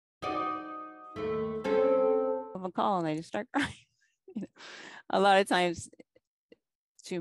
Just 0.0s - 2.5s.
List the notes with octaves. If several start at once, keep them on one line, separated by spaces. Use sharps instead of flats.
D#4 F#4 D5
D#2 A3
C4 C#4 A4